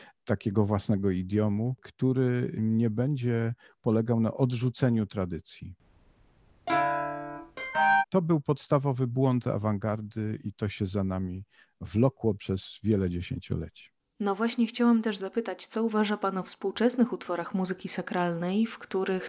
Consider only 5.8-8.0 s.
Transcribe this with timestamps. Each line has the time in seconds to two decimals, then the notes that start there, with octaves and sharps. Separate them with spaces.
6.67 D3 E4 F5
7.57 C5
7.75 G#3 G5 A#5 G6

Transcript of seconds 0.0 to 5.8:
takiego własnego idiomu, który nie będzie polegał na odrzuceniu tradycji.